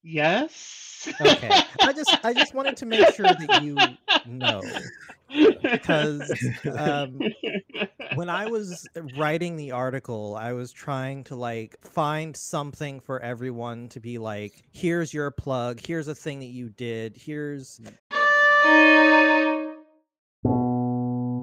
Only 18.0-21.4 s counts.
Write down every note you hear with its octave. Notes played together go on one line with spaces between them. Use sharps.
D5
D#4 C#5
B2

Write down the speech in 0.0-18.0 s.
Yes. Okay. I just I just wanted to make sure that you know because um, when I was writing the article, I was trying to like find something for everyone to be like, here's your plug, here's a thing that you did, here's